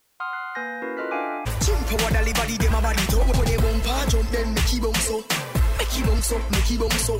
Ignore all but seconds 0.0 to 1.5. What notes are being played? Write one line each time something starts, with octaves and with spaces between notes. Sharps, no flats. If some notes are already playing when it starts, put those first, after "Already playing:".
F#5 C6 D#6 F6
F#6 C7
A#3 B4 G#5 G6 A#6
C#4 E4 F#4 A#4 B4
F4 A4 D#5 F6 F#6 B6
D4 E5 F5 G5 G#5 D6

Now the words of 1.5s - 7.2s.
Jump over the body, them a body top. When you bumper jump, then make you bounce up. Make you bounce up, make you bounce up.